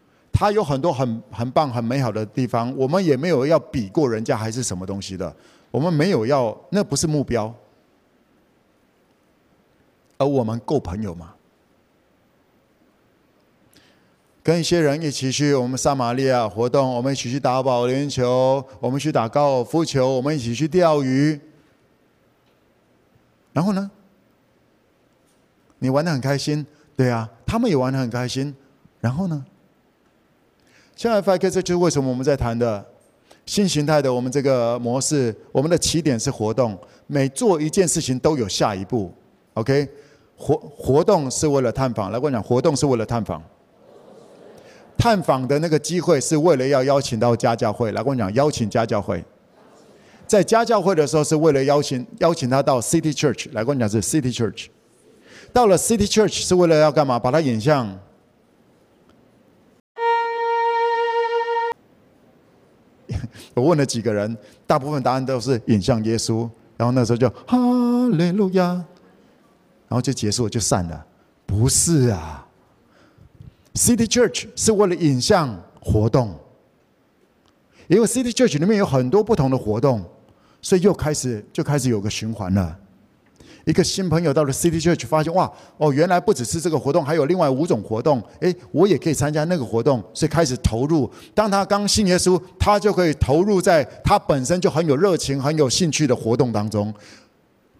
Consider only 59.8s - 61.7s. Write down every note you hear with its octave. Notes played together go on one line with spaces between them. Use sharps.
A#4
A#4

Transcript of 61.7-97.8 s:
我问了几个人，大部分答案都是引向耶稣，然后那时候就哈利路亚，然后就结束就散了。不是啊，City Church 是为了引向活动。因为 City Church 里面有很多不同的活动，所以又开始就开始有个循环了。一个新朋友到了 City Church，发现哇哦，原来不只是这个活动，还有另外五种活动。诶，我也可以参加那个活动，所以开始投入。当他刚信耶稣，他就可以投入在他本身就很有热情、很有兴趣的活动当中。